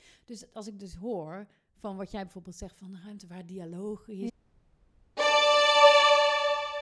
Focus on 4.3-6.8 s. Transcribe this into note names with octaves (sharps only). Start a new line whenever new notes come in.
D5 A5